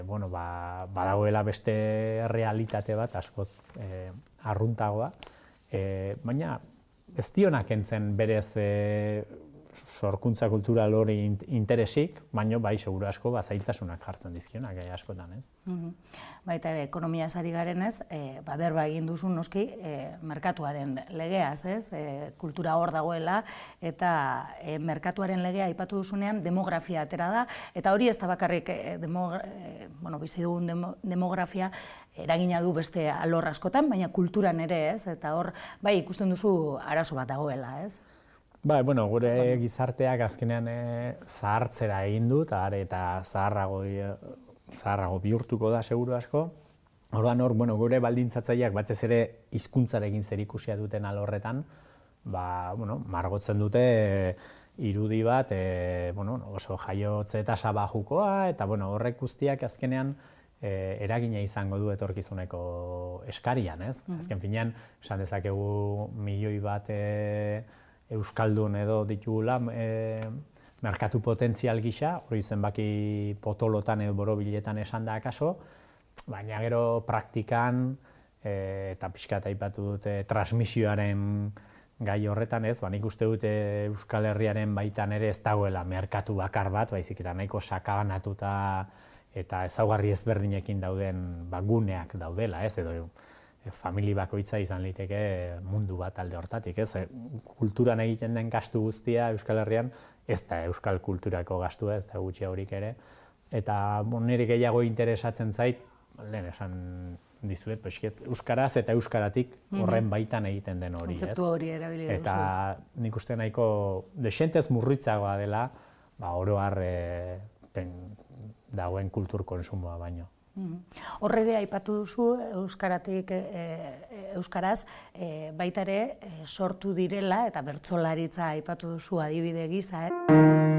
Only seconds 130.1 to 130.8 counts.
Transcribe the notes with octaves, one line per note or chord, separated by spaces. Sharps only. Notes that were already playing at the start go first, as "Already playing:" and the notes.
Already playing: F4
D#3